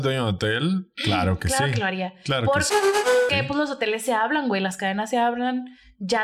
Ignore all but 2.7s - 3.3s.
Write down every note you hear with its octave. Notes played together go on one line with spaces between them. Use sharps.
G#4
G4
G#4
B4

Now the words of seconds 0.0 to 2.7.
el dueño de hotel, claro que claro sí. Que lo haría. Claro Porque